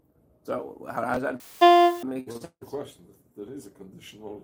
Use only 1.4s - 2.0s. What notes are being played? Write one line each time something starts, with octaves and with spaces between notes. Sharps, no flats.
F4